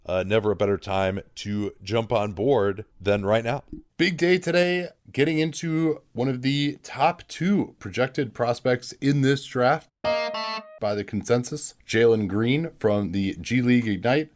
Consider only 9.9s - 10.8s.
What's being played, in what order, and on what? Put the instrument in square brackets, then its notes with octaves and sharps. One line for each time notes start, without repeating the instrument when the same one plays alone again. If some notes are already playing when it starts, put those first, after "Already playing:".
[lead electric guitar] A#3 [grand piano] D#5
[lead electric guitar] A3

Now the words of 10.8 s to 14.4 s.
by the consensus, Jalen Green from the G League Ignite.